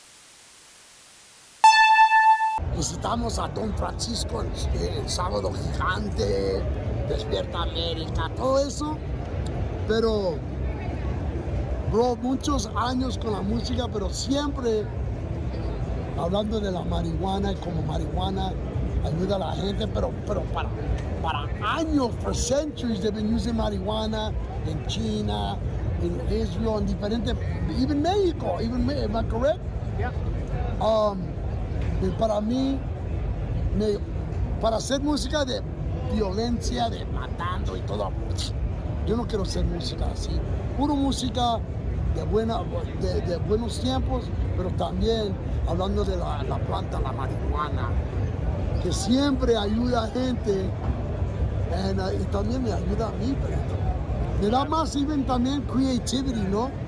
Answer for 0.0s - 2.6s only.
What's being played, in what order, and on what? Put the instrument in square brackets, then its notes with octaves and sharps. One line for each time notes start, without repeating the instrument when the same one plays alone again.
[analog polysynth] A5